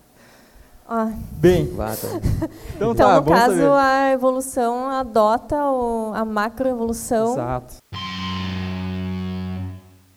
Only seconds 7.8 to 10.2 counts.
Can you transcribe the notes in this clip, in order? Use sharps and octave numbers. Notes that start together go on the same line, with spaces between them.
F#2 C6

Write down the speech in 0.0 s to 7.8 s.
Ah. Bem. Então, então tá, no caso, saber. a evolução adota o, a macroevolução Exato.